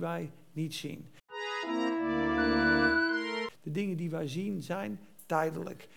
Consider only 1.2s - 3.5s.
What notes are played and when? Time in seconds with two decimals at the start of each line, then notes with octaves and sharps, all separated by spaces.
1.31 G#4 B4 A#5
1.65 A#3 C4 E4 A#5
1.98 D2 A#3 D5
2.38 F#6
3.09 A3 A#4 C6